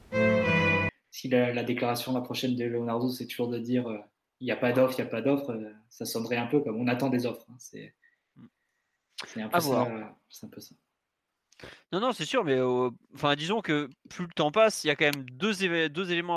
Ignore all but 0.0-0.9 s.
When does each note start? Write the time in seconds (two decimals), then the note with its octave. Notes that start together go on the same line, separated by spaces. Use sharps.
0.13 A2 F#3 A3 C5
0.43 G2 E3 G#3 B4